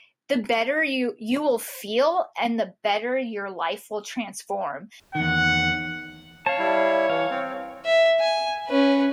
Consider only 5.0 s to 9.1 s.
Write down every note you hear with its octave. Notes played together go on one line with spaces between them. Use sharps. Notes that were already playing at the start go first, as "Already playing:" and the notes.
E2 D#3 F#5
C#5 F5 A5
G3 E4
E3 F5
C4
E5
G#5
C#4 B4